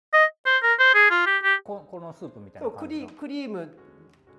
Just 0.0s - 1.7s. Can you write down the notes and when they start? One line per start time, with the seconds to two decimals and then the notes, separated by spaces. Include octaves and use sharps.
0.14 D#5
0.46 C5
0.63 A#4
0.79 C5
0.95 G#4
1.11 F4
1.26 G4
1.43 G4